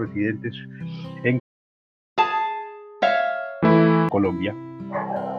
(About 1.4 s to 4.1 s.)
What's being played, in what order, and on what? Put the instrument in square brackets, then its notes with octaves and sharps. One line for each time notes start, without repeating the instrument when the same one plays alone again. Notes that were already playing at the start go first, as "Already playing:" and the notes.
[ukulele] G#4 A5
C#5 E5 F5
[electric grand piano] E3 A3 E4